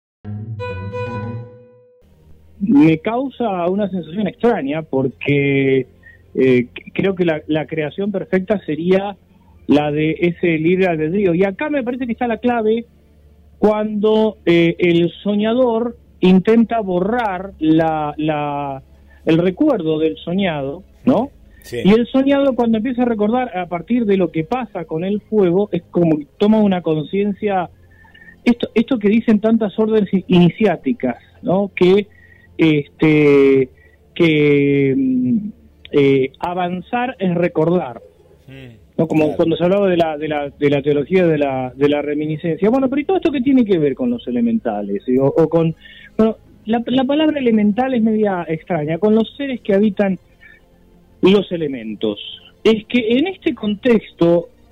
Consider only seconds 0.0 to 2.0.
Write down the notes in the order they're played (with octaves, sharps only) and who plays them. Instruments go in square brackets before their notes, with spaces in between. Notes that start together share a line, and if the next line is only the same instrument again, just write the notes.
[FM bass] G#2
A#2
G#2
[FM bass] F#2 [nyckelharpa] B4
[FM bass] F#2
G#2
[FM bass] A#2 [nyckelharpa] B4
[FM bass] G#2
A#2
G#2
A#2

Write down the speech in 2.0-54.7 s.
me causa una sensación extraña porque creo que la, creación perfecta sería la de ese libre albedrío. Y acá me parece que está la clave cuando el soñador intenta borrar la, la, el recuerdo del soñado, ¿no? Y el soñado cuando empieza a recordar a partir de lo que pasa con el fuego, es como que toma una conciencia, esto, esto que dicen tantas órdenes iniciáticas, ¿no? que este, que mm, eh, avanzar es recordar. ¿no? Como cuando se hablaba de la, de la, de la teología de la, de la reminiscencia. Bueno, pero ¿y todo esto qué tiene que ver con los elementales? O, con. Bueno, la, la palabra elemental es media extraña, con los seres que habitan los elementos. Es que en este contexto